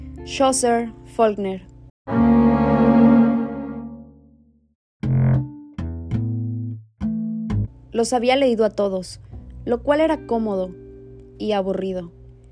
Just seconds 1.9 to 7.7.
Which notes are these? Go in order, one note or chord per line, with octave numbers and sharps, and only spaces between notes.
D2 A#3 C#4
F1
D4
E2
A2 B3
E3 A3
G#1 G2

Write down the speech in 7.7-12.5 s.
Los había leído a todos, lo cual era cómodo y aburrido.